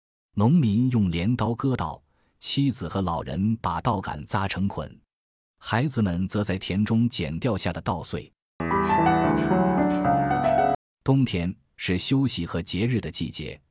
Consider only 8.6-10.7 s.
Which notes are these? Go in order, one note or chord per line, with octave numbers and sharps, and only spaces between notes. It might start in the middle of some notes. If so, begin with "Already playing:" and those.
Already playing: E2
G3 B5
A5
E3
F#5
D2
F#3
D4
C#2
B3 F#5
E5
C#3 F#5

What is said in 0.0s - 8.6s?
农民用镰刀割稻，妻子和老人把稻杆扎成捆，孩子们则在田中捡掉下的稻穗。